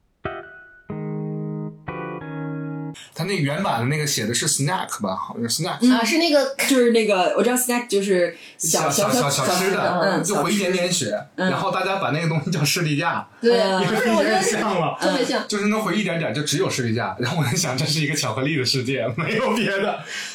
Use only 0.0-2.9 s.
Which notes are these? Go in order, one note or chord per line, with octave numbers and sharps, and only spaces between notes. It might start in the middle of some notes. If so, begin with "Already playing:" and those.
F4 G4 D#5 E5 F#5
F#6
D#3 G#3
D3 F3 F#4 G4 B4
D#3 C#4 G#5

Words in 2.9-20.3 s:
它那原版的那个写的是 snack 吧，好像是 snack，啊，是那个 就是那个我知道 snack 就是小小小小小吃的，嗯，就回一点点血，嗯然后大家把那个东西叫士力架，对，嗯你就是我觉得像了。特别像。就是能回一点点，就只有士力架。然后我在想，这是一个巧克力的世界， 没有别的。